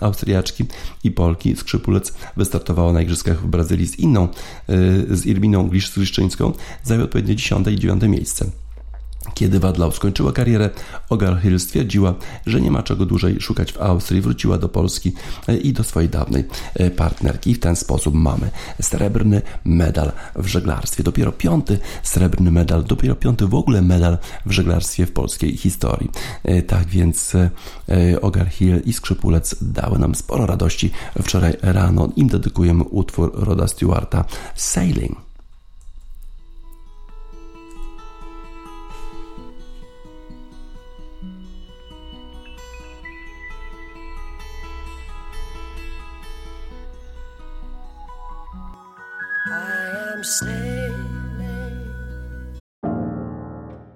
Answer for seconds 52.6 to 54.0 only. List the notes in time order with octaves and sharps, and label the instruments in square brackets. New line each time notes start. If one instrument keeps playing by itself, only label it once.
[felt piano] D#1 A#1 G#2 F5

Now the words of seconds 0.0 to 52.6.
Austriaczki i Polki skrzypulec wystartowała na igrzyskach w Brazylii z inną, y, z Irminą Gliszczyńską, zajął odpowiednio 10 i 9 miejsce. Kiedy Wadlau skończyła karierę, Ogar Hill stwierdziła, że nie ma czego dłużej szukać w Austrii, wróciła do Polski e, i do swojej dawnej e, partnerki. I w ten sposób mamy srebrny medal w żeglarstwie. Dopiero piąty srebrny medal, dopiero piąty w ogóle medal w żeglarstwie w polskiej historii. E, tak więc Ogar Hill i Skrzypulec dały nam sporo radości wczoraj rano. Im dedykujemy utwór Roda Stewarta Sailing. Sailing.